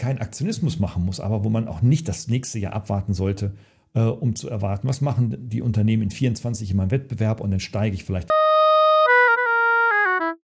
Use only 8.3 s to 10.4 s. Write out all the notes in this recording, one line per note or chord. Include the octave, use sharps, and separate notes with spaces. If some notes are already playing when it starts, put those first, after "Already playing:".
Already playing: D#5
B4
A#4
B4
A#4
G#4
F#4
E4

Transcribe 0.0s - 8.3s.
keinen Aktionismus machen muss, aber wo man auch nicht das nächste Jahr abwarten sollte, äh, um zu erwarten, was machen die Unternehmen in 24 in meinem Wettbewerb und dann steige ich vielleicht